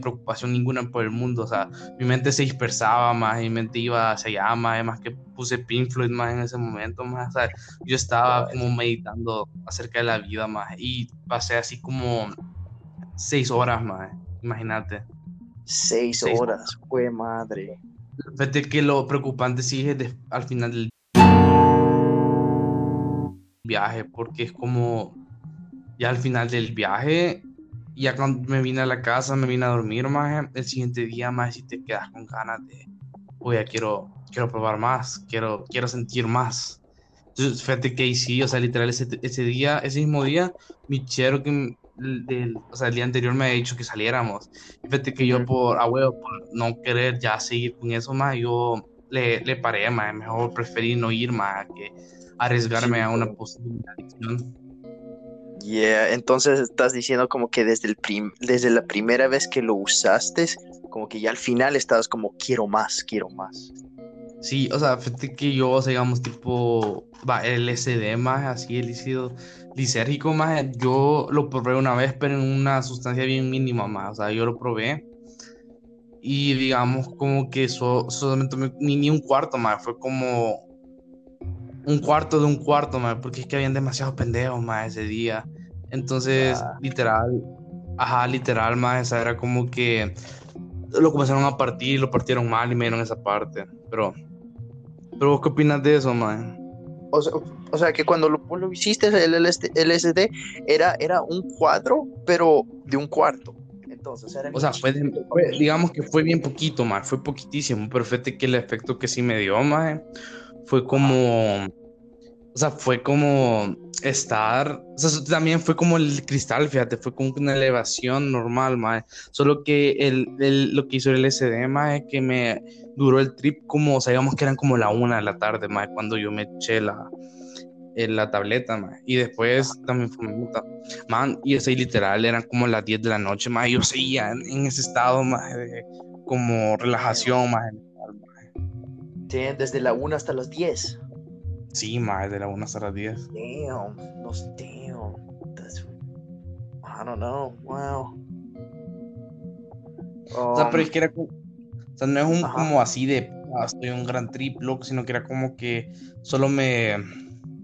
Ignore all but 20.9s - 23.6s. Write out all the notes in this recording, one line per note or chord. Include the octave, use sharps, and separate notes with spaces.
F#2 B2 D3 A#3 A4 A5